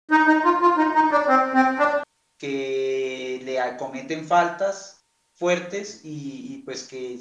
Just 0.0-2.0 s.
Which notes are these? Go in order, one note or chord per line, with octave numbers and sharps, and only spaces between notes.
D#4
D#4
F4
F4
D#4
D#4
D4
C4
C4
D4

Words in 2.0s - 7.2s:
que le cometen faltas fuertes y, pues que